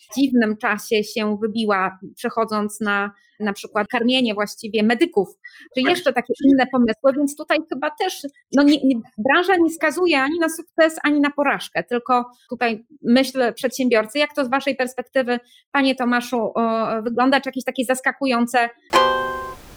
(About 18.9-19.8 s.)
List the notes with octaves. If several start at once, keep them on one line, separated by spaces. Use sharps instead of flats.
B2 B3 G4 C5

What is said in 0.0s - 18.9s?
dziwnym czasie się wybiła, przechodząc na na przykład karmienie właściwie medyków, czy jeszcze takie inne pomysły, więc tutaj chyba też no nie, nie, branża nie skazuje ani na sukces, ani na porażkę, tylko tutaj myślę przedsiębiorcy, jak to z Waszej perspektywy, Panie Tomaszu, o, wygląda, czy jakieś takie zaskakujące